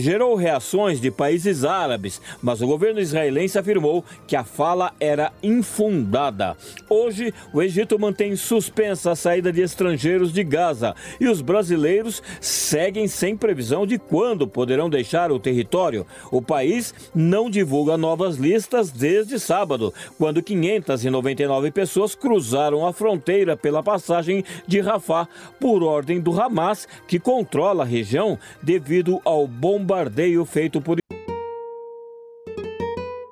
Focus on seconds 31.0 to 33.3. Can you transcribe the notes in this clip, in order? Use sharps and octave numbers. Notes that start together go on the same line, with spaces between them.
A4
A#4
A4
G#4
A4
A#4
B4